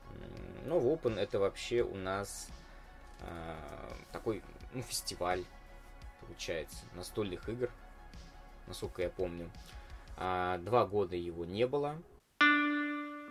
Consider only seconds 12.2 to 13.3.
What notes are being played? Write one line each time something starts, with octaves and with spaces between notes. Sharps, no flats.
D4